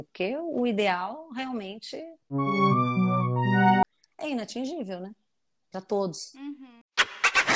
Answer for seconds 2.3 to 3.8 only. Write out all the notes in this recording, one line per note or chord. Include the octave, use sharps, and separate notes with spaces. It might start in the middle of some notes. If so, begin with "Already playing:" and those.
Already playing: C#3
C#6
G3
C#6
B2 D6
F#3
B2 C#6
A#5
G3
F#5